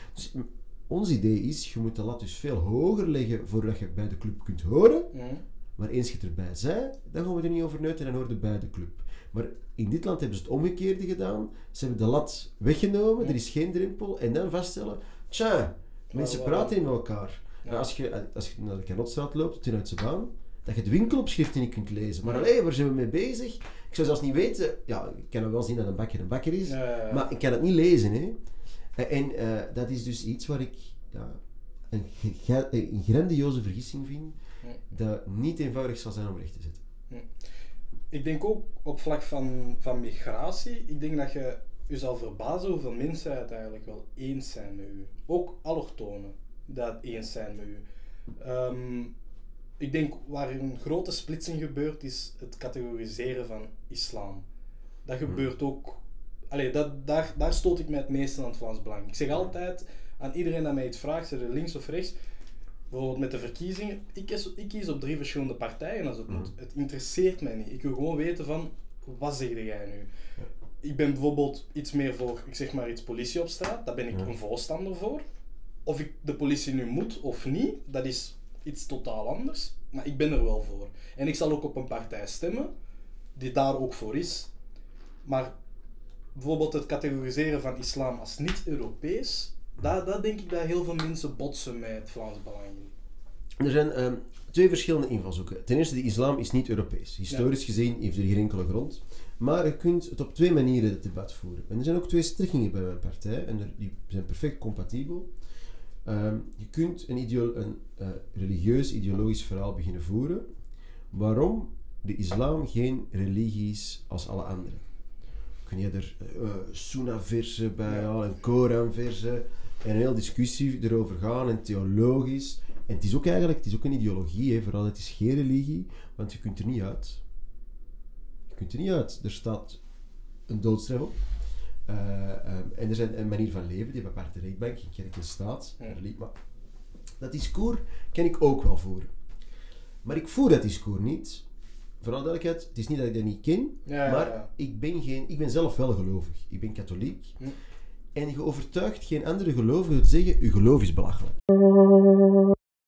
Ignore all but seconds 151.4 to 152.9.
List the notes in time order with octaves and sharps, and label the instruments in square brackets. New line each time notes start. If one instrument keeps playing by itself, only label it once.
[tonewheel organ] G3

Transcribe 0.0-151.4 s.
Dus ons idee is, je moet de lat dus veel hoger leggen voordat je bij de club kunt horen. Mhm. Maar eens je erbij zei, dan gaan we er niet over uit en dan hoor bij de club. Maar in dit land hebben ze het omgekeerde gedaan. Ze hebben de lat weggenomen, er is geen drempel. En dan vaststellen, tja, mensen praten in elkaar. Ja. Als je, als je naar de Kanotstraat loopt, ten uit zijn baan, dat je de winkelopschriften niet kunt lezen. Maar allee, waar zijn we mee bezig? Ik zou zelfs niet weten... Ja, ik kan wel zien dat een bakker een bakker is, Ja, maar ik kan het niet lezen. Hè. En, en, eh, dat is dus iets waar ik ja, een, een grandioze vergissing vind, dat niet eenvoudig zal zijn om recht te zetten. Ik denk ook op vlak van, van migratie, ik denk dat je je zal verbazen hoeveel mensen het eigenlijk wel eens zijn met u. Ook allochtonen dat eens zijn met u. Ehm, ik denk waar een grote splitsing gebeurt is het categoriseren van islam. Dat gebeurt ook. Allee, dat, daar, daar stoot ik mij het meeste aan het Vlaams Belang. Ik zeg altijd aan iedereen dat mij iets vraagt, je links of rechts, bijvoorbeeld met de verkiezingen, ik kies, ik kies op drie verschillende partijen als het moet. Het interesseert mij niet. Ik wil gewoon weten van, wat zeg jij nu? Ik ben bijvoorbeeld iets meer voor, ik zeg maar iets politie op straat, daar ben ik een voorstander voor. Of ik de politie nu moet of niet, dat is iets totaal anders. Maar ik ben er wel voor. En ik zal ook op een partij stemmen, die daar ook voor is. Maar bijvoorbeeld het categoriseren van islam als niet-Europees, daar, daar denk ik dat heel veel mensen botsen met het Vlaams Belang. Er zijn ehm, twee verschillende invalshoeken. Ten eerste, de islam is niet Europees. Historisch gezien heeft er geen enkele grond. Maar je kunt het op twee manieren het debat voeren. En er zijn ook twee strekkingen bij mijn partij, en die zijn perfect compatibel. Ehm, je kunt een, ideo- een eh, religieus, ideologisch verhaal beginnen voeren. Waarom de islam geen religie is als alle andere. Kun je er eh Sunnah-versen bij halen, en Koran-versen, en een hele discussie erover gaan, en theologisch. En het is ook eigenlijk het is ook een ideologie, hè, vooral het is geen religie, want je kunt er niet uit. Je kunt er niet uit. Er staat een doodstraf op. Eh, ehm, en er zijn een manier van leven, die bij aparte rechtbank, in kerk en staat. Religie, Maar dat discours kan ik ook wel voeren. Maar ik voer dat discours niet. Vooral duidelijkheid, het is niet dat ik dat niet ken, Ja, maar ja. Ik, ben geen, ik ben zelf wel gelovig. Ik ben katholiek. Hm. En je overtuigt geen andere gelovige door te zeggen, uw geloof is belachelijk.